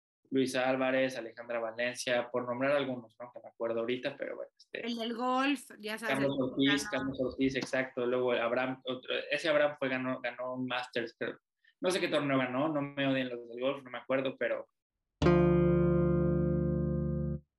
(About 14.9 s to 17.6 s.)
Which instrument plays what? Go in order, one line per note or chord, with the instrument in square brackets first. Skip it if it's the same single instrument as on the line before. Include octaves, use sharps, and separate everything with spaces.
[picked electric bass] D2 F3